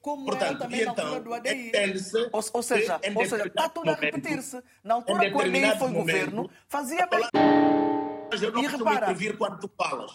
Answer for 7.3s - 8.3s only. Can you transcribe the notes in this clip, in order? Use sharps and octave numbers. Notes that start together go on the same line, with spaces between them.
D4 E4 G#4 A4 D#5 G5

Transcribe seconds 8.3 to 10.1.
Eu não costumo intervir quando tu falas.